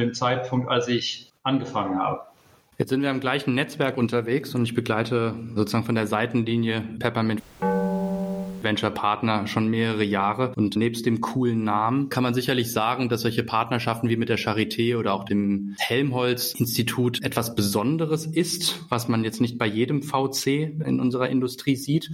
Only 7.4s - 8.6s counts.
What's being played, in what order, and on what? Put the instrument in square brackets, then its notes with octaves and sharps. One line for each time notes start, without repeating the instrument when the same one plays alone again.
[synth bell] F#3 [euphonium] G3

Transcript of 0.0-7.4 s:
dem Zeitpunkt, als ich angefangen habe. Jetzt sind wir im gleichen Netzwerk unterwegs und ich begleite sozusagen von der Seitenlinie Peppermint